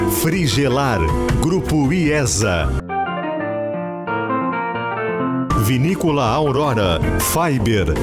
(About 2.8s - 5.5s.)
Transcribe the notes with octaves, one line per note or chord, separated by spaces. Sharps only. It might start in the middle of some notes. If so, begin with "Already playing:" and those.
Already playing: F2
G4 G5
D3 F3 F4 F5
D5
D#4 D#5
A2 D4 D5
F3
A2 A#3 A#4
C4 C5
F3
A#3 A#4
A#2 A#3 A#4
G4
A3 A4
F3
C3 C4